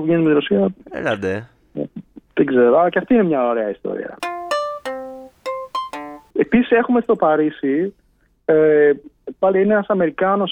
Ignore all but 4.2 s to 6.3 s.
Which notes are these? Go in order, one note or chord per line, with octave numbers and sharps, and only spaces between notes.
F4
D5
C4
C5
C6
D3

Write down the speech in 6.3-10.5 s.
Επίσης έχουμε στο Παρίσι, ε, πάλι είναι ένας Αμερικάνος